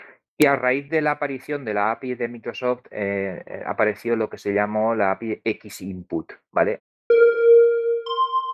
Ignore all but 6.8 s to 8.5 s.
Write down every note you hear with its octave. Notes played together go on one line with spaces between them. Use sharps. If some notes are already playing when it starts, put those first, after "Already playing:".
A#4
C6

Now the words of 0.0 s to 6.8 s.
y a raíz de la aparición de la API de Microsoft, eh, eh, apareció lo que se llamó la API X Input, ¿vale?